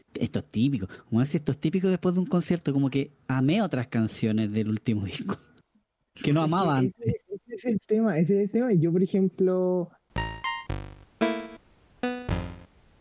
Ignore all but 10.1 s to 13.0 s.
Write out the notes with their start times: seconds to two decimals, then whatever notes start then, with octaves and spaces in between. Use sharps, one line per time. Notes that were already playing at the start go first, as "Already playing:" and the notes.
10.16 A1 A#5
10.44 A#5 C6
10.69 G1
11.21 A3 A#3 E4
12.03 B3
12.29 G#1 F2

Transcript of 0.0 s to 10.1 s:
esto es típico, como si esto es típico después de un concierto, como que amé otras canciones del último disco que no amaba antes. Ese, es el tema, ese es el tema. Yo, por ejemplo,